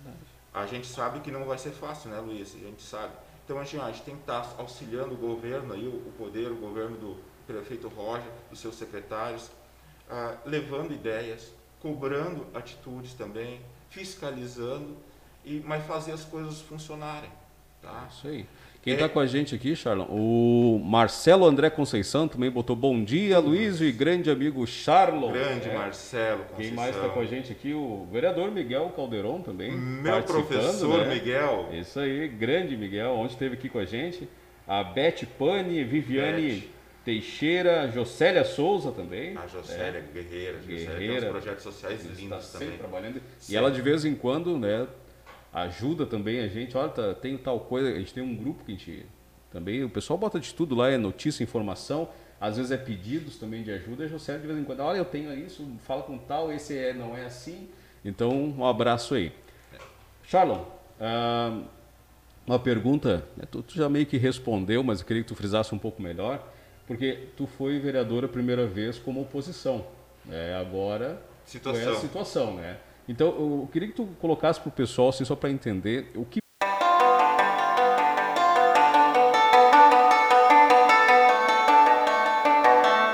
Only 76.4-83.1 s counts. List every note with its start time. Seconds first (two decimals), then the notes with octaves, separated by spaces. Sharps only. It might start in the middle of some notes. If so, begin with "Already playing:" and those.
76.61 G3
76.81 F4
77.00 B3
77.19 D3
77.39 G3
77.58 F4
77.77 B3
77.98 D3
78.17 G3
78.36 F4
78.56 B3
78.75 D3
78.94 D4
79.14 B3
79.34 A4
79.53 B3
79.73 D4
79.91 B3
80.11 A4
80.31 B3
80.50 D4
80.70 B3
80.89 A4
81.08 B3
81.29 A3
81.48 A4
81.68 D4
81.86 B2
82.07 A3
82.26 A4
82.45 D4
82.64 B2
82.84 A3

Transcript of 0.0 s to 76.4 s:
A gente sabe que não vai ser fácil, né, Luiz? A gente sabe. Então a gente, a gente tem que estar tá auxiliando o governo aí, o, poder, o governo do prefeito Roger, dos seus secretários, ah, levando ideias, cobrando atitudes também, fiscalizando, e, mas fazer as coisas funcionarem. Tá? Isso aí. Quem está é. com a gente aqui, Charlon? O Marcelo André Conceição também botou bom dia, Luiz e grande amigo Charlon. Grande é. Marcelo Conceição. Quem mais está com a gente aqui? O vereador Miguel Calderon também. Meu professor né? Miguel. Isso aí, grande Miguel, onde esteve aqui com a gente. A Beth Pani, Viviane Beth. Teixeira, Jocélia Souza também. A Jocélia é. Guerreira, Guerreira. Tem uns projetos sociais lindos também. Trabalhando. E ela de vez em quando, né, ajuda também a gente. Olha, tá, tem tal coisa, a gente tem um grupo que a gente também, o pessoal bota de tudo lá, é notícia, informação, às vezes é pedidos também de ajuda, a José de vez em quando, olha, eu tenho isso, fala com tal, esse é, não é assim. Então, um abraço aí. Charlon, ah, uma pergunta, né, tu, tu, já meio que respondeu, mas eu queria que tu frisasse um pouco melhor, porque tu foi vereador a primeira vez como oposição. Né? Agora situação. foi a situação, né? Então, eu queria que tu colocasse para o pessoal, assim, só para entender o que